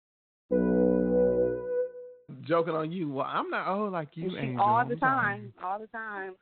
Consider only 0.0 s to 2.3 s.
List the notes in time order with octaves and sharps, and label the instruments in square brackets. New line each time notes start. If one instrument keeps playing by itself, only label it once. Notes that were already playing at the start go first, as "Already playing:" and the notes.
[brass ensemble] B1 [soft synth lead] B4